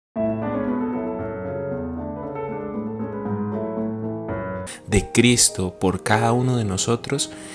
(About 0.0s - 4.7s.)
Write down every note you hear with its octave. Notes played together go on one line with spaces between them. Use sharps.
A2 E4 E5
E4 E5
G#3 B3 D4 D5
C#4 C#5
B2 B4
A4
F#3 B3 E4 A4
A4
F#2
C#3
F#3
E2
D3 A3 D4
B4
C#3 A4
A4
G#3 D4 A4
A4
A2 B4
A4
G#3 C#4 A4
B4
G#2
F#3 A3 E4
A2
E3 A3
F#2 B4